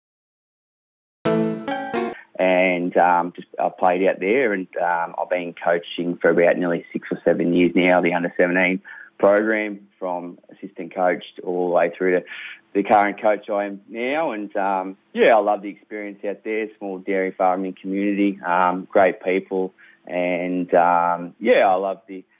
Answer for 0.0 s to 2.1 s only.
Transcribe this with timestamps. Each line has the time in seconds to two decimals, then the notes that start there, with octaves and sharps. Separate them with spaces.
1.25 E3 A3
1.68 C#4 G5
1.94 A#3 F4 F#4